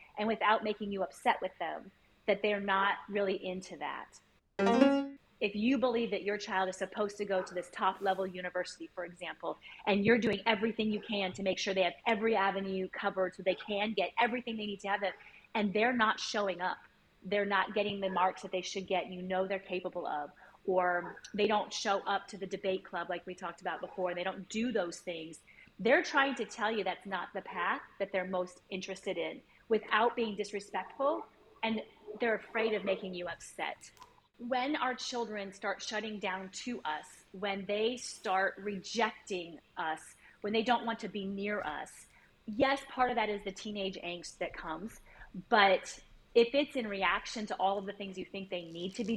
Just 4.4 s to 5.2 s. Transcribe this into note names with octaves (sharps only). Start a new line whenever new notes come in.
G3
A#3
C4
C#4